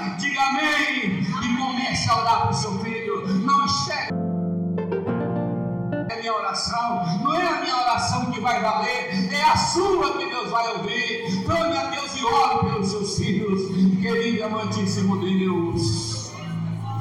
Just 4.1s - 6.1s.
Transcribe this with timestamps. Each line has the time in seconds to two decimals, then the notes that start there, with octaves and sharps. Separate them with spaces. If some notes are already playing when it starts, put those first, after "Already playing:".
Already playing: G2 F3 A3 C4
4.78 A4 C5
4.92 G4 A#4
5.06 C2 A#2 F3 A#3 C4
5.20 D4
5.36 D4
5.92 D4